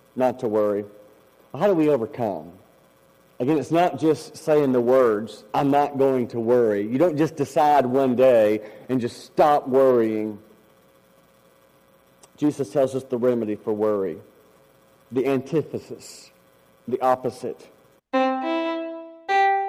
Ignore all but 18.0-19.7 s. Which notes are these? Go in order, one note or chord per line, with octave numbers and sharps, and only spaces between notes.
C4
E4
G4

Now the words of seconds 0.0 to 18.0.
not to worry. How do we overcome? Again, it's not just saying the words, I'm not going to worry. You don't just decide one day and just stop worrying. Jesus tells us the remedy for worry. The antithesis, the opposite,